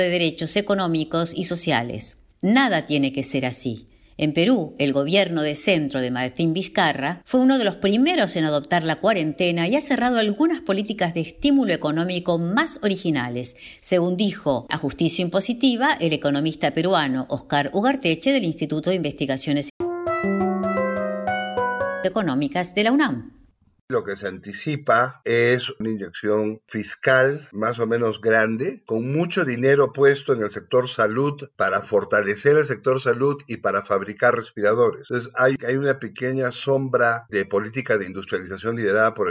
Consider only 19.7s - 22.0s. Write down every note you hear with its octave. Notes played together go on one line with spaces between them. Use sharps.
F4
E5
G3
F#4
E5
C5
D#5
F#5
B4
C#5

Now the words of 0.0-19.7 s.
de Derechos Económicos y Sociales. Nada tiene que ser así. En Perú, el gobierno de centro de Martín Vizcarra fue uno de los primeros en adoptar la cuarentena y ha cerrado algunas políticas de estímulo económico más originales, según dijo a Justicia Impositiva el economista peruano Oscar Ugarteche del Instituto de Investigaciones